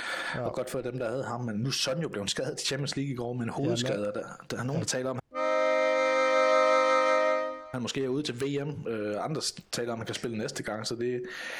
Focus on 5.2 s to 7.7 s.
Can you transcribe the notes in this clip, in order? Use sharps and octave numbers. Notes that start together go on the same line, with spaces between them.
C4 D#4 D#5